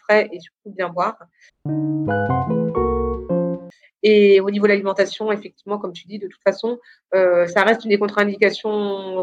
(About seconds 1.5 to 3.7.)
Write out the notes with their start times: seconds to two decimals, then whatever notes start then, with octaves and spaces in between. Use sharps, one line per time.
1.66 D3 D#4
2.06 G#2 G#3 B4 F5 G#5 F#6
2.28 F#2 C3 F#5 C6
2.47 E3 A3 G#4 B4
2.75 C2 A#3 F#4 A4 A#4 C#6
3.29 F3 C#4 C5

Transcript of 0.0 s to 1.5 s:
frais et surtout bien boire.